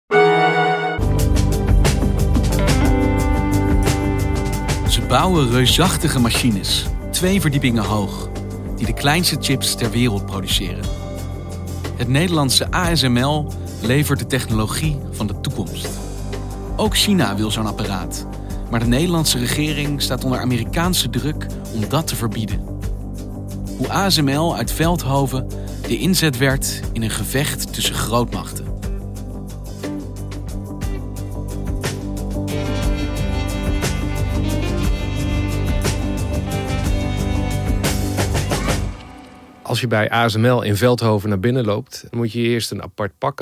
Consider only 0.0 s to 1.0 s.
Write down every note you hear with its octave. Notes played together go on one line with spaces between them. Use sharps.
D#3 E3 G#4 F#5